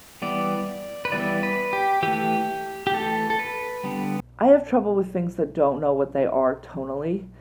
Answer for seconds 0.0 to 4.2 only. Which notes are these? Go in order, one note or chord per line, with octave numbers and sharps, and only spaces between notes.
E3 G3 B3 D5
B4
E3 G3 B3 D5
B4
G4
E3 A3 G4
G4
E3 A3 A4
A4
B4
D3 G3 B3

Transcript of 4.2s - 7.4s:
I have trouble with things that don't know what they are tonally.